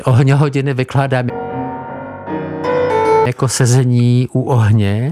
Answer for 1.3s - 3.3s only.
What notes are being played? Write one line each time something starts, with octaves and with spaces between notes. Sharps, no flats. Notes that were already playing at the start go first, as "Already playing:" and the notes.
Already playing: F#1 E2 C3 A#4
E2 C3
G1
F#2 D#3
G1 B4
A4
D#3 A4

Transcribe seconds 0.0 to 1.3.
ohně hodiny vykládám